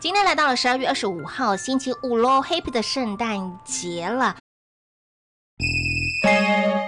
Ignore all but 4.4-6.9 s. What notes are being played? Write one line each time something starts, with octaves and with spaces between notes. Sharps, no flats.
E1 D#7 E7
G3 G#3 C#5 D#5 G#5 C7